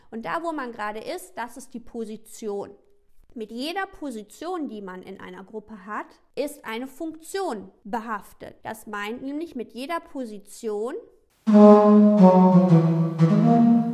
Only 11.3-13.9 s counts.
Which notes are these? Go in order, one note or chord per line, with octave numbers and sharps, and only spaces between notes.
A3
G#3
F#3
F3
E3
E3
G#3
A#3